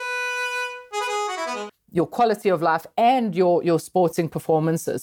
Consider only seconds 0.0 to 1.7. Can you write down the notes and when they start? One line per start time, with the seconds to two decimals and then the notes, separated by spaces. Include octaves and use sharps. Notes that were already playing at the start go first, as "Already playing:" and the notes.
Already playing: B4
0.92 G#4
1.01 B4
1.08 G#4
1.28 F#4
1.37 E4
1.46 B3
1.54 G#3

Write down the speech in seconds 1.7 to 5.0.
your quality of life, and your your sporting performances.